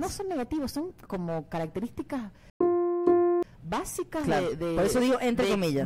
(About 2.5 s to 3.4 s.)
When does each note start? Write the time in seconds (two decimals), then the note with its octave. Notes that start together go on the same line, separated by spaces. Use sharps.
2.60 F4
3.07 F4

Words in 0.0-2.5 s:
No son negativos, son como características